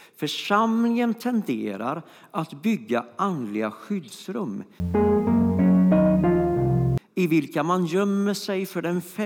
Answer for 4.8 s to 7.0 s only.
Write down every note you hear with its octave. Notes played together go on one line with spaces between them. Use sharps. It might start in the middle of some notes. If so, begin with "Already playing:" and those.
Already playing: F2
G#3 A#3 G#4
F#2 A#3 A#4
F#3 C#4 C#5
D#2 D#4 D#5
F3 F4 F5
C2